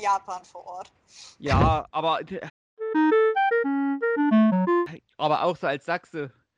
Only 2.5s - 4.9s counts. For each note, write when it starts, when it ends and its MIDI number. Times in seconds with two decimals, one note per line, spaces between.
2.80 2.94 69
2.94 3.08 63
3.11 3.30 69
3.36 3.51 79
3.51 3.60 70
3.64 3.94 61
4.02 4.13 70
4.17 4.28 62
4.31 4.50 57
4.52 4.66 54
4.67 4.82 65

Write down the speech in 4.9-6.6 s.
aber auch so als Sachse.